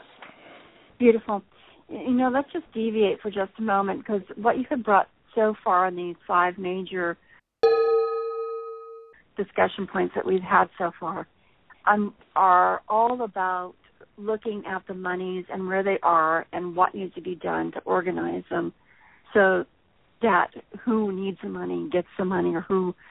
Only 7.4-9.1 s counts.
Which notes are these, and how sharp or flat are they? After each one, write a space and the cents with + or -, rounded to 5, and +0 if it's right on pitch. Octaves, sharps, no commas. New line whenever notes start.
A#4 -45